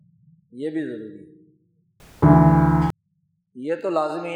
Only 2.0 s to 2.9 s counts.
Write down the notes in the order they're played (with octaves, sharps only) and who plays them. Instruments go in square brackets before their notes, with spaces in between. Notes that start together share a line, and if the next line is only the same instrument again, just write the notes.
[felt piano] D2 E3